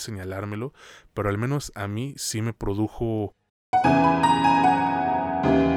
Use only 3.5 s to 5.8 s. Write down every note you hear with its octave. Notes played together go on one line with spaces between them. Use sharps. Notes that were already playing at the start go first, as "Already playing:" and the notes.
F#5
E2 C#3 E3 G#5
B5
A#5
G#5
F#5
D#2 C#3 E3